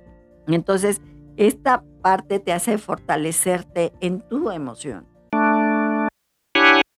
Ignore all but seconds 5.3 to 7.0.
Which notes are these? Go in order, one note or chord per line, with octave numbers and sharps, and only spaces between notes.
A3 D4
D4 E4 G4 C#5 F#5 G#5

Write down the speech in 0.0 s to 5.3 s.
Entonces, esta parte te hace fortalecerte en tu emoción,